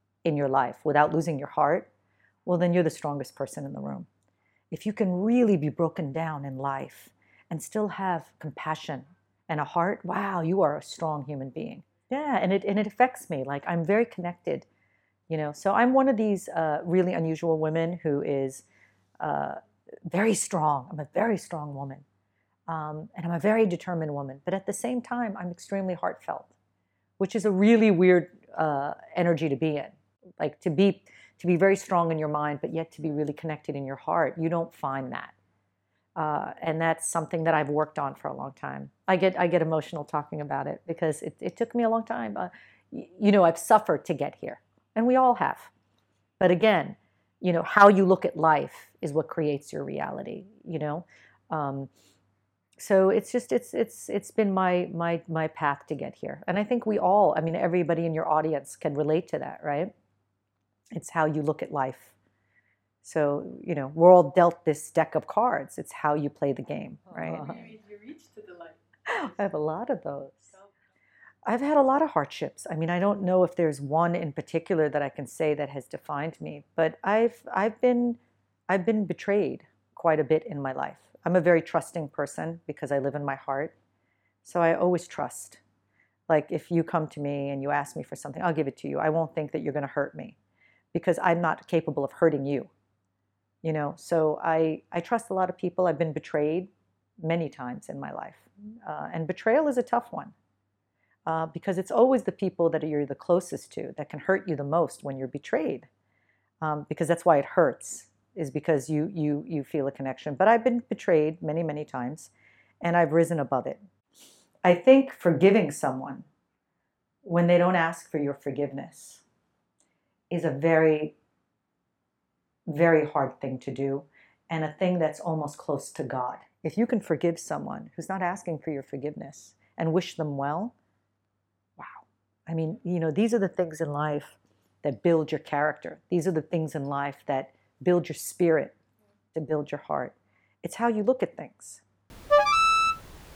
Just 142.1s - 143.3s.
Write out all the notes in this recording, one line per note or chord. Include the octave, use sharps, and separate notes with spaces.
D5
G#5
D6
E6